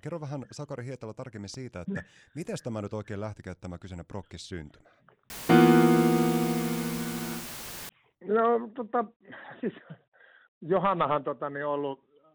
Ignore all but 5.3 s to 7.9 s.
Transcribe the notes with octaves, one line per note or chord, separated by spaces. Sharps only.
E3 A#3 B3 F4